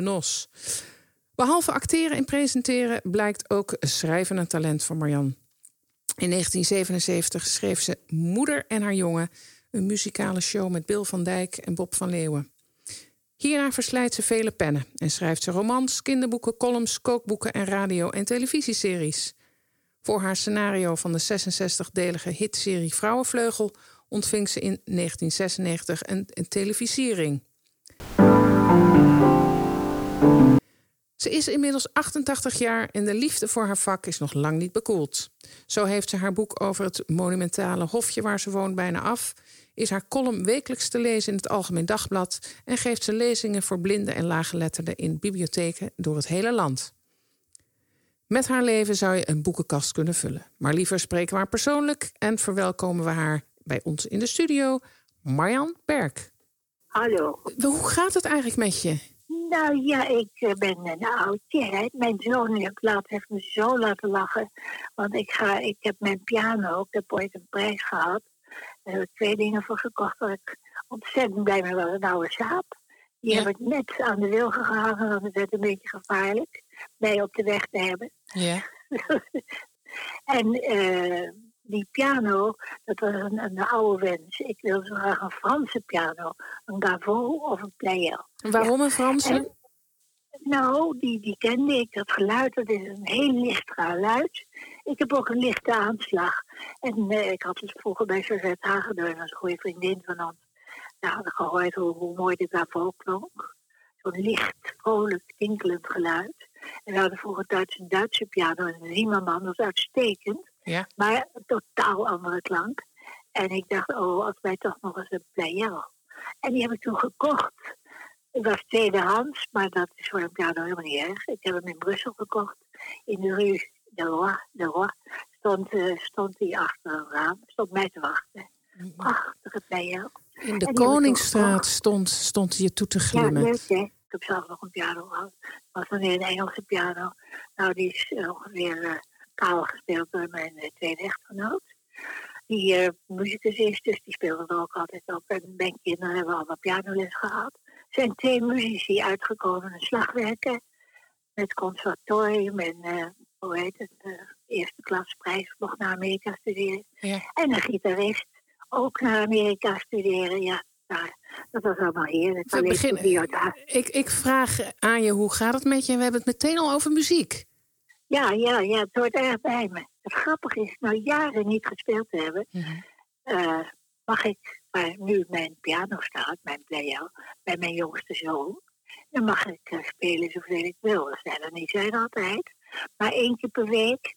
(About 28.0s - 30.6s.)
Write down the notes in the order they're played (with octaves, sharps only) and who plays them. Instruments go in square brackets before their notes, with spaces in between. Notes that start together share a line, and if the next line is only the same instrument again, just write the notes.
[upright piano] A2 E3 B3 D4 A4 [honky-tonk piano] G3
[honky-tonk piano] F3
D3
[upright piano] F3 C4 G4
[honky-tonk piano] D3 [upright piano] E3 A3 D4
[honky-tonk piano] C3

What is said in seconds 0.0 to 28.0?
NOS. Behalve acteren en presenteren blijkt ook schrijven een talent van Marjan. In 1977 schreef ze Moeder en haar jongen, een muzikale show met Bill van Dijk en Bob van Leeuwen. Hierna verslijt ze vele pennen en schrijft ze romans, kinderboeken, columns, kookboeken en radio- en televisieseries. Voor haar scenario van de 66-delige hitserie Vrouwenvleugel ontving ze in 1996 een, een televisiering.